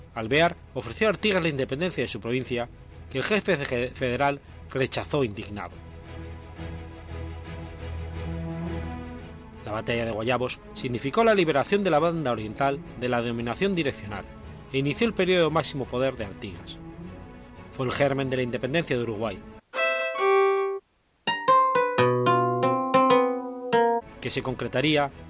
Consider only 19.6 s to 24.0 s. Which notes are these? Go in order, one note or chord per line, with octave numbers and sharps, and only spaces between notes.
C5 E5
G4 C#6
A#5
C5
B4
B2
F4
C4
C4
B3
A#3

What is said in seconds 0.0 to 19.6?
Alvear ofreció a Artigas la independencia de su provincia, que el jefe federal rechazó indignado. La batalla de Guayabos significó la liberación de la banda oriental de la dominación direccional e inició el periodo máximo poder de Artigas. Fue el germen de la independencia de Uruguay,